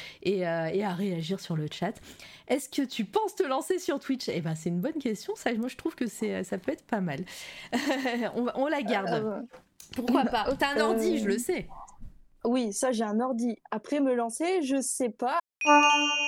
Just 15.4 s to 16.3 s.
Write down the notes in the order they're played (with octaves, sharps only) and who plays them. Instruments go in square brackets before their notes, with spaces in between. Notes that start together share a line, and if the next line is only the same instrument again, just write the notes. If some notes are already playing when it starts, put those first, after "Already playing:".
[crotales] D#7
[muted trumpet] D4 [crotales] F7
[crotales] D#7
F7
G7
F7